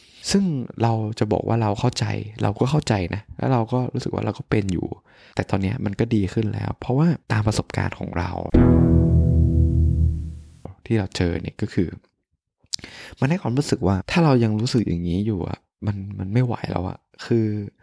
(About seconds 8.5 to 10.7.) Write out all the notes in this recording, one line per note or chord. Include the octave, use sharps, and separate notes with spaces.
D#1 E2 B2 E3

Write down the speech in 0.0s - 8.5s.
ซึ่งเราจะบอกว่าเราเข้าใจเราก็เข้าใจนะ แล้วเราก็รู้สึกว่าเราก็เป็นอยู่แต่ตอนนี้มันก็ดีขึ้นแล้ว เพราะว่าตามประสบการณ์ของเรา